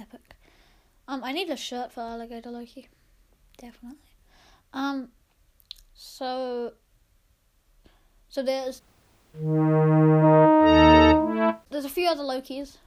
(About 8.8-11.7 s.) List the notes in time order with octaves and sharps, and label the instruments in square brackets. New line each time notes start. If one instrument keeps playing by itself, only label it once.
[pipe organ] D#3
[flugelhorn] D#4
[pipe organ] D#2 A4 A#5
A3 E4